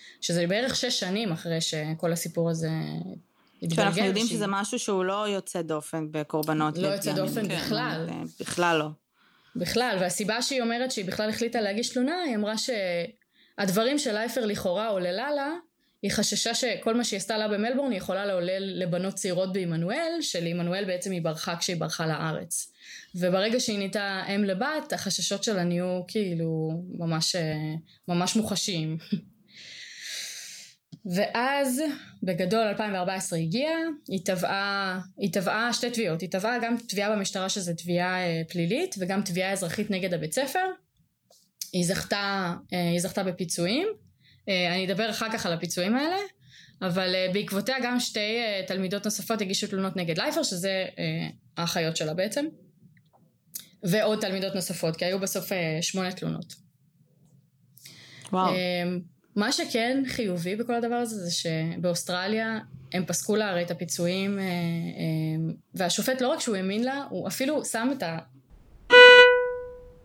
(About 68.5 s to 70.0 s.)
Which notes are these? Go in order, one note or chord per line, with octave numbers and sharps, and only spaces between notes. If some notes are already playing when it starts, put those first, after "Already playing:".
B4